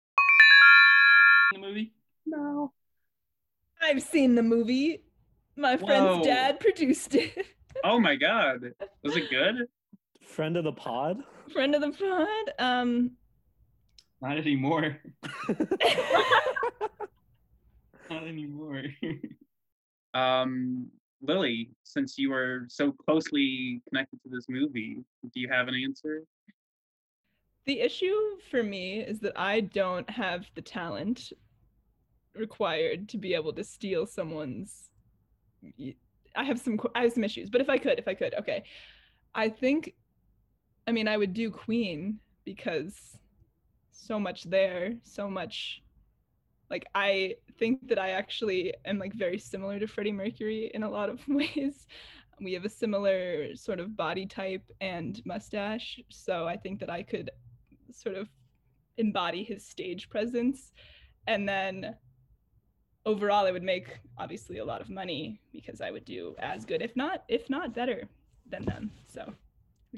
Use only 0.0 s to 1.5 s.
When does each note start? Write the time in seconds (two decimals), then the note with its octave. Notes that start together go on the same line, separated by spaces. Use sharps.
0.18 C#6
0.29 D7
0.40 A6
0.51 G#6
0.62 F6